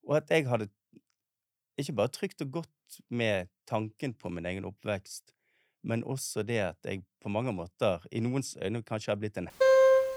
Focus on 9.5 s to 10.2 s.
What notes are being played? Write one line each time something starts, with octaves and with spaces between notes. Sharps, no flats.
C5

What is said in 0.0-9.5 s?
Og at jeg hadde ikke bare trygt og godt med tanken på min egen oppvekst, men også det at jeg på mange måter, i noens øyne kanskje har blitt en